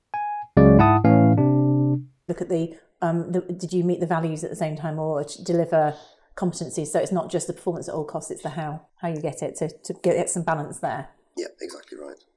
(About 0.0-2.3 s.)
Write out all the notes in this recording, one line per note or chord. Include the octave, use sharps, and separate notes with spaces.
G#5
C#2 C#3 F#3 G#3 D5
G#2 E4 F#5 A5 D#6
A2 E3 C#4 F5
C3 D4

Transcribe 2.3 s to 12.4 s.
look at the, um, the did you meet the values at the same time or deliver competencies. So it's not just the performance at all costs; it's the how how you get it to to get some balance there. Yeah, exactly right.